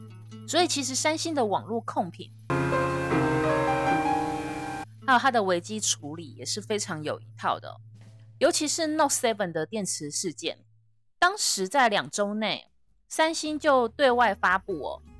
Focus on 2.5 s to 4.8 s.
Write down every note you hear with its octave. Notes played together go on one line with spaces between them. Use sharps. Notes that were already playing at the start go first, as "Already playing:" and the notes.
Already playing: F2 C#3 F3 C5
C5
C#2 C3 D#3
D#5
C#5
G5
G2 D#3 G5
G#5